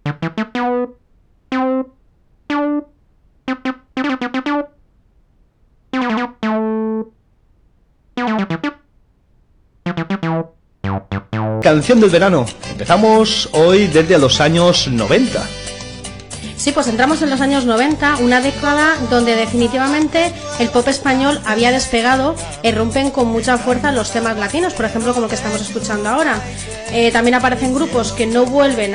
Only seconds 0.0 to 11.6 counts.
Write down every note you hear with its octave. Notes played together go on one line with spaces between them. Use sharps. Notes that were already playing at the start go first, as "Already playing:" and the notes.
D3
E3
A3
B3
C4
D4
C4
C4
C4
D4
C4
B3
C4
D4
C4
B3
A3
B3
A3
B3
A3
G3
E3
D4
F3
E3
G3
E3
G2
G2
A2